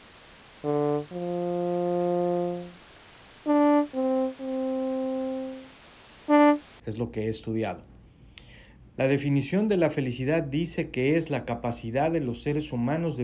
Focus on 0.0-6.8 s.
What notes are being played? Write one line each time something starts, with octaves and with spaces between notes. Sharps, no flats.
D3
F3
D4
C4
C4
D4